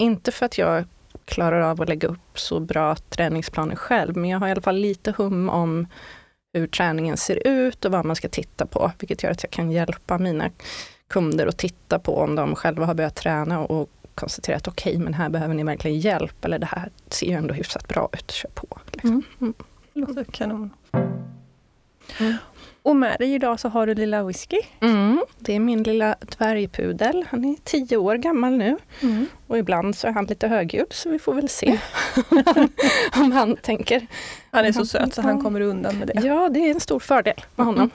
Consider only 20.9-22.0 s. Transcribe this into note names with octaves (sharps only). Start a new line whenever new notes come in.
C3 F3 G3 A#3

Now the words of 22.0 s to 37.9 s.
Mm. Och med dig idag så har du lilla whisky. Mm, det är min lilla dvärgpudel, han är tio år gammal nu. Och ibland så är han lite högljudd, så vi får väl se om han tänker. Han är så söt så han kommer undan med det. Ja, det är en stor fördel med honom Mm.